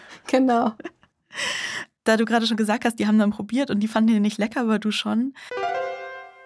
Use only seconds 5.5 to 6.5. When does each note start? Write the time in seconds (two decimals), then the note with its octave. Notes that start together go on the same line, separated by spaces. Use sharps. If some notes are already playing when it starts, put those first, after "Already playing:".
5.51 B4
5.57 G4
5.63 F5
5.69 F#5
5.74 C5